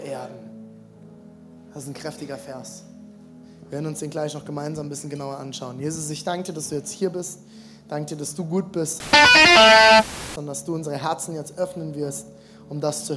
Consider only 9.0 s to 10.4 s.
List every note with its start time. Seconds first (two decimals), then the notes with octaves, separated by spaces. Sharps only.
9.14 D4
9.24 B4
9.35 D#4
9.45 F4
9.56 A3